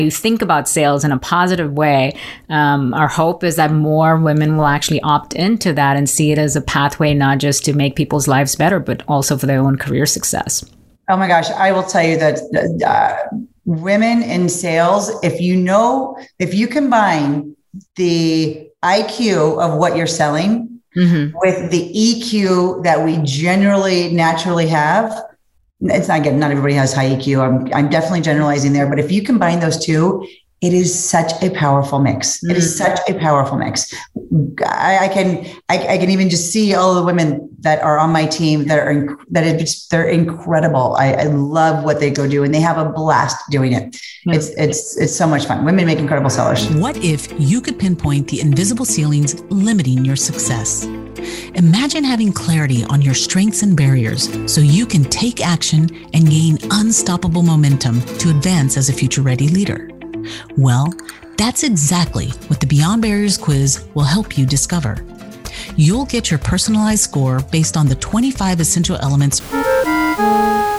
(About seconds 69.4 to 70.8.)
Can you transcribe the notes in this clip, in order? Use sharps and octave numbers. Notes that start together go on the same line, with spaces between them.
C#4 A4 A#4
C5
D#4 F5 B5
A3 G#4 G#5